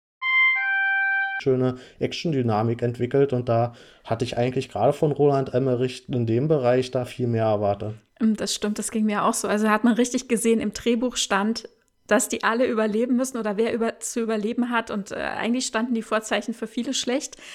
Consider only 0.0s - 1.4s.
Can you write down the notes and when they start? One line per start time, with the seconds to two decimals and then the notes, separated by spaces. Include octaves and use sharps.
0.22 C6
0.56 G5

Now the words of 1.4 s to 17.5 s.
schöne Action-Dynamik entwickelt und da hatte ich eigentlich gerade von Roland Emmerich in dem Bereich da viel mehr erwartet. Das stimmt, das ging mir auch so. Also hat man richtig gesehen, im Drehbuch stand, dass die alle überleben müssen oder wer über, zu überleben hat. Und äh, eigentlich standen die Vorzeichen für viele schlecht,